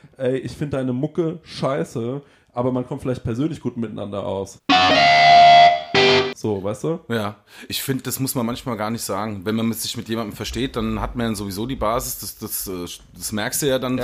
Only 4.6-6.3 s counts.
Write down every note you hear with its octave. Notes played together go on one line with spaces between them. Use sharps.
C#4 F#5
D#5 F5
B3 G4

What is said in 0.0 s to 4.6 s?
ey, ich finde deine Mucke scheiße, aber man kommt vielleicht persönlich gut miteinander aus.